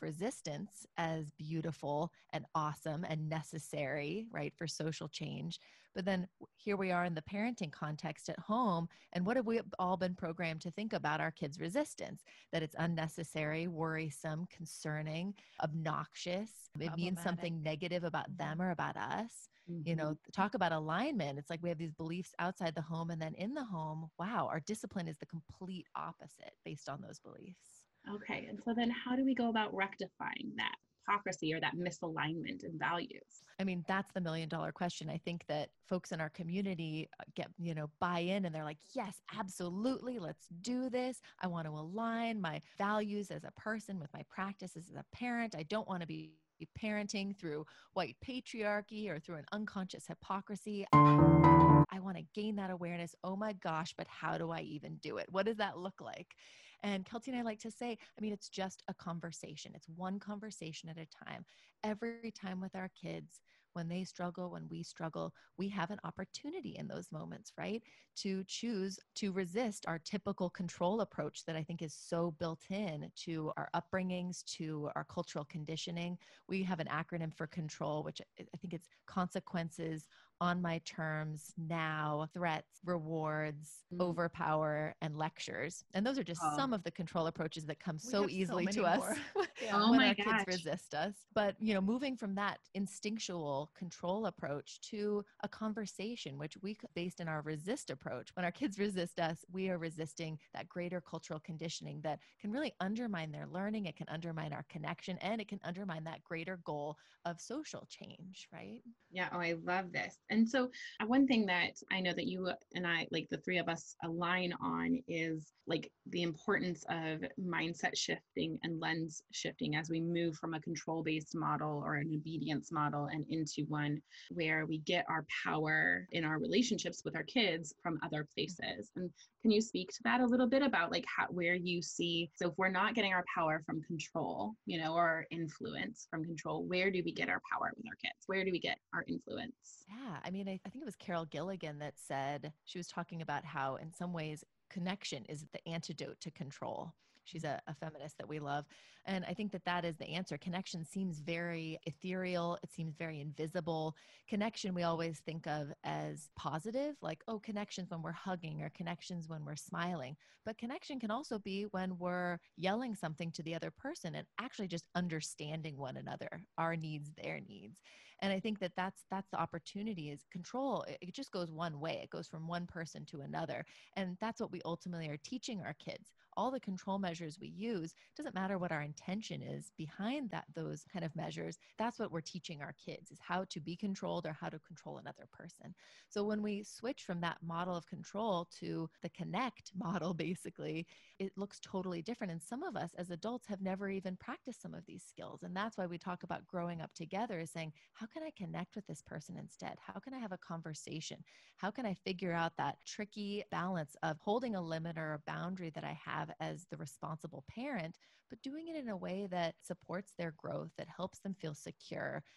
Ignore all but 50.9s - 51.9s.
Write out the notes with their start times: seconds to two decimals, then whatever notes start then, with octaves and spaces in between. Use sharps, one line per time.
50.93 D3 C6
51.18 E2
51.44 E2 B5
51.60 B5
51.69 D3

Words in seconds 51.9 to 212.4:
I want to gain that awareness. Oh my gosh, but how do I even do it? What does that look like? And Kelty and I like to say, I mean, it's just a conversation, it's one conversation at a time. Every time with our kids, when they struggle, when we struggle, we have an opportunity in those moments, right? To choose to resist our typical control approach that I think is so built in to our upbringings, to our cultural conditioning. We have an acronym for control, which I think it's consequences on my terms, now, threats, rewards, mm. overpower, and lectures. And those are just oh. some of the control approaches that come so easily so to us yeah. oh when our gosh. kids resist us. But, you know, moving from that instinctual control approach to a conversation, which we based in our resist approach. When our kids resist us, we are resisting that greater cultural conditioning that can really undermine their learning. It can undermine our connection and it can undermine that greater goal of social change, right? Yeah. Oh, I love this. And so, uh, one thing that I know that you and I, like the three of us, align on is like the importance of mindset shifting and lens shifting as we move from a control based model or an obedience model and into one where we get our power in our relationships with our kids from other places. And can you speak to that a little bit about like how, where you see? So, if we're not getting our power from control, you know, or influence from control, where do we get our power with our kids? Where do we get our influence? Yeah. I mean, I, I think it was Carol Gilligan that said she was talking about how, in some ways, connection is the antidote to control. She's a, a, feminist that we love. And I think that that is the answer. Connection seems very ethereal, it seems very invisible. Connection, we always think of as positive, like, oh, connections when we're hugging or connections when we're smiling. But connection can also be when we're yelling something to the other person and actually just understanding one another, our needs, their needs. And I think that that's that's the opportunity is control. It, it just goes one way. It goes from one person to another. And that's what we we ultimately are teaching our kids. All the control measures we use, it doesn't matter what our intention is behind that those kind of measures. That's what we're teaching our kids is how to be controlled or how to control another person. So when we switch from that model of control to the connect model basically, it looks totally different and some of us as adults have never even practiced some of these skills. And that's why we talk about growing up together is saying, how can I connect with this person instead? How can I have a conversation? How can I figure out that tricky balance of holding a limit or a boundary that I have as the responsible parent, but doing it in a way that supports their growth, that helps them feel secure,